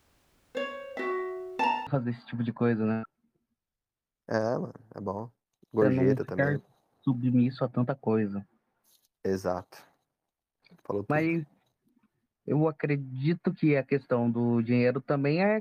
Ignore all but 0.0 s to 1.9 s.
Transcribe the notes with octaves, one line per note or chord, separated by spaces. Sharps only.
C5 C#5
F#4 E5
A5 A#5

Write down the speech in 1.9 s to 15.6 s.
fazer esse tipo de coisa, né? É, mano, é bom. Gorjeta também. Submisso a tanta coisa. Exato. Falou tudo. Mas eu acredito que a questão do dinheiro também é